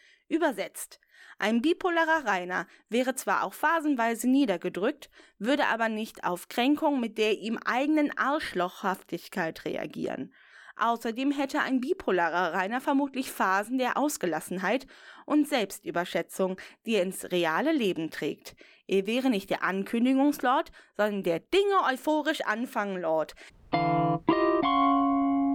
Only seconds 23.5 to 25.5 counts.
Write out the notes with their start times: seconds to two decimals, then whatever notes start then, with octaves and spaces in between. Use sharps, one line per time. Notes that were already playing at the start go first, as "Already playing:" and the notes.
23.73 D3 E3 F5
24.29 E4 F4 G4 D#5
24.62 C#4 F5 F#5 C6 C#6